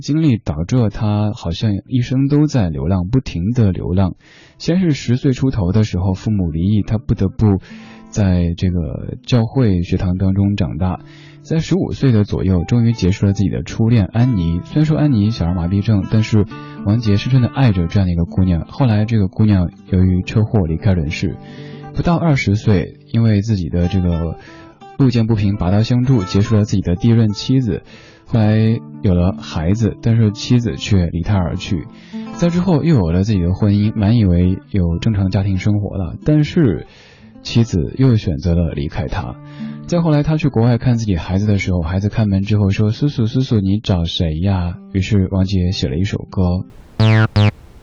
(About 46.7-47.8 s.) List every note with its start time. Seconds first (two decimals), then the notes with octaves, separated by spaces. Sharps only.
47.00 A2
47.36 G#2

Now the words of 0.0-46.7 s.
经历导致了他好像一生都在流浪，不停的。流浪。先是十岁出头的。时候，父母离异，他不得不在这个教会学堂当中长大。在十五岁的左右，终于结束了自己的初恋安妮。虽然说安妮小儿麻痹症，但是王杰深深的爱着这样的一个姑娘。后来这个姑娘由于车祸离开人世，不到二十岁，因为自己的这个路见不平拔刀相助，结束了自己的第一任妻子，后来有了孩子，但是妻子却离他而去。在之后又有了自己的婚姻，满以为有正常家庭生活了，但是妻子又选择了离开他。再后来，他去国外看自己孩子的时候，孩子开门之后说：“叔叔，叔叔，你找谁呀？”于是王杰写了一首歌，